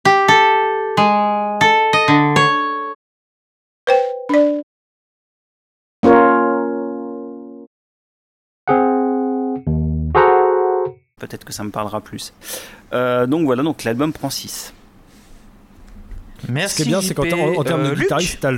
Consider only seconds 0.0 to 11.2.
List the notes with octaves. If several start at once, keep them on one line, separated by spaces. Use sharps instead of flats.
G4
A4
G#3
A4
D#5
D3
C#5
B4 C5 G5
D4 D5
A#3 C#4 F4 A#4 C#5
C4 G#4 F#5
D#2
F#4 G#4 A4 C5 F#5 A#5